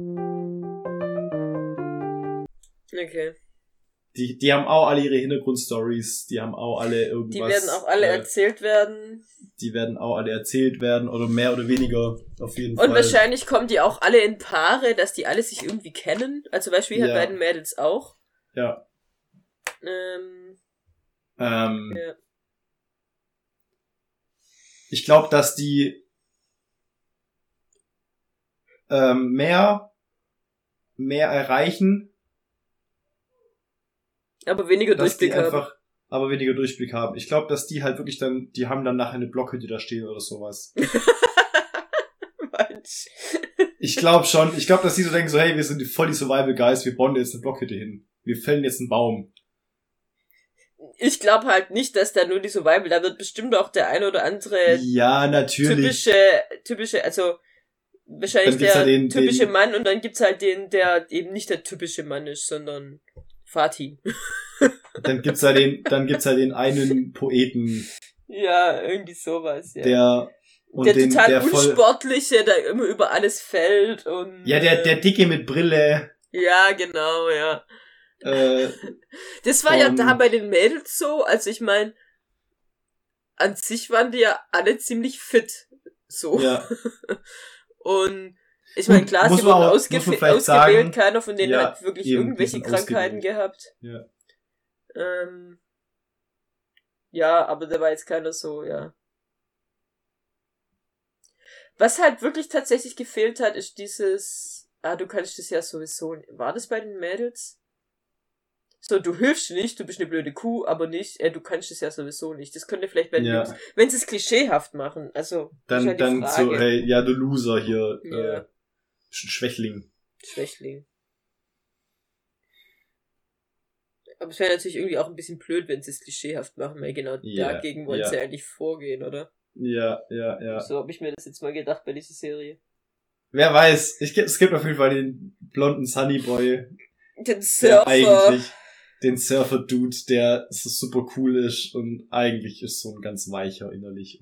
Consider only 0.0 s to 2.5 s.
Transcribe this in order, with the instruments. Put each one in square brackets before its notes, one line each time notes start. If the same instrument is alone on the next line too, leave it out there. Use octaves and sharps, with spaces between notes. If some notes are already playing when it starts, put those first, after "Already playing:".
Already playing: [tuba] F3
[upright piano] G4
G4
[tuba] F3 [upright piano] C5
[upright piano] D5
D#5
[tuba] D#3 [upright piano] D5
[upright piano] C5
[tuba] D3 [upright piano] F4
[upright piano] G4
G4